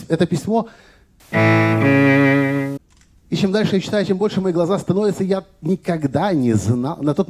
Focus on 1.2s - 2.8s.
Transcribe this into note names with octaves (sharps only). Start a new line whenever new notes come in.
A2 E3
C#3